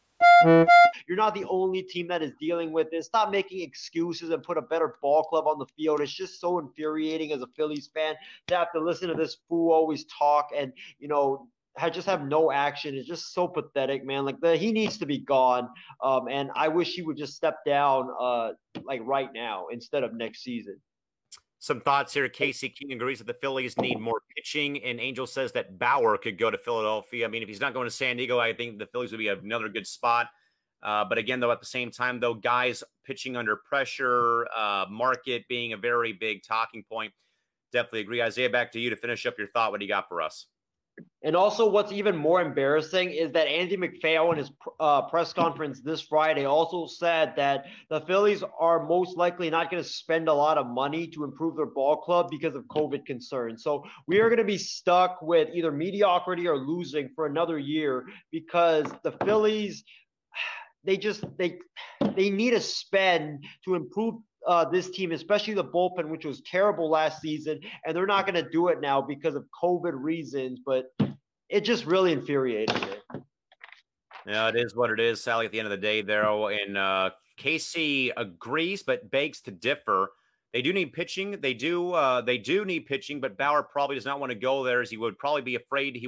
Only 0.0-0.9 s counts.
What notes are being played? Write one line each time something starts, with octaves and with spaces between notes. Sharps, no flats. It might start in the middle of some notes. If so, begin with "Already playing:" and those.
F5
E3
F5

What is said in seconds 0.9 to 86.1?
You're not the only team that is dealing with this. Stop making excuses and put a better ball club on the field. It's just so infuriating as a phillies fan to have to listen to this fool always talk and you know I just have no action. It's just so pathetic, man. Like the he needs to be gone. Um, and I wish he would just step down, uh, like right now instead of next season. Some thoughts here. Casey King agrees that the Phillies need more pitching, and Angel says that Bauer could go to Philadelphia. I mean, if he's not going to San Diego, I think the Phillies would be another good spot. Uh, but again, though, at the same time, though, guys pitching under pressure, uh, market being a very big talking point, definitely agree. Isaiah, back to you to finish up your thought. What do you got for us? And also, what's even more embarrassing is that Andy MacPhail in his uh, press conference this Friday also said that the Phillies are most likely not going to spend a lot of money to improve their ball club because of COVID concerns. So we are going to be stuck with either mediocrity or losing for another year because the Phillies, they just they they need to spend to improve uh, this team, especially the bullpen, which was terrible last season, and they're not going to do it now because of COVID reasons. But it just really infuriated me. Yeah, it is what it is, Sally. At the end of the day, though, and uh, Casey agrees, but begs to differ. They do need pitching. They do. Uh, they do need pitching, but Bauer probably does not want to go there, as he would probably be afraid he